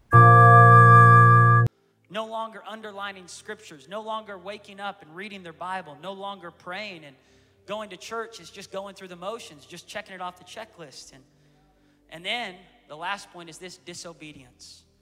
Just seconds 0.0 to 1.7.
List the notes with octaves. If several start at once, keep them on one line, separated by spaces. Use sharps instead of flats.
A#2 F3 D6 G#6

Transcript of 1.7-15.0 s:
no longer underlining scriptures, no longer waking up and reading their Bible, no longer praying and going to church is just going through the motions, just checking it off the checklist. And, and then the last point is this disobedience,